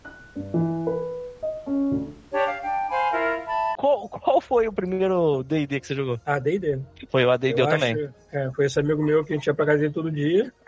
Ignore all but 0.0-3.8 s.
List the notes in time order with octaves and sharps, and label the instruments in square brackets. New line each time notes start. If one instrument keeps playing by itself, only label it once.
[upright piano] F#6
G2
E3
B4
D#5
C#4
D2
[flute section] D4 G4 C#5
F5
D4 G5
C5 F5 G#5 B5
E4 F4 A#4
E5 A5 B5